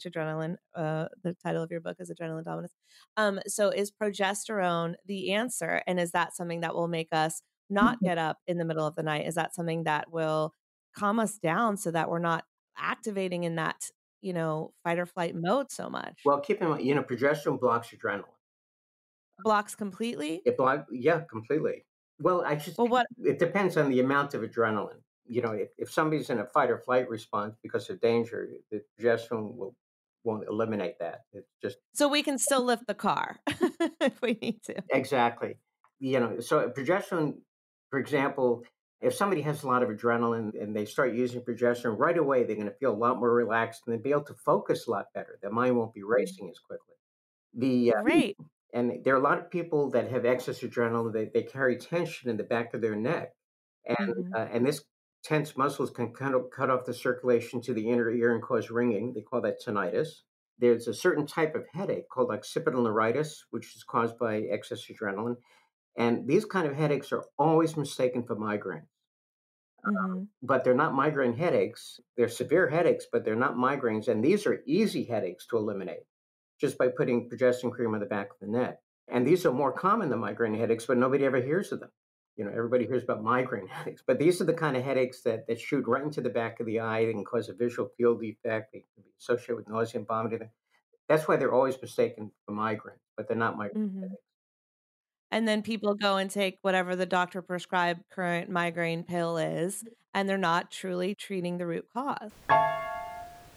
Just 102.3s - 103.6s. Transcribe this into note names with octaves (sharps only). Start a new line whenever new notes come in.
E5 F5 A5 C#6 G#6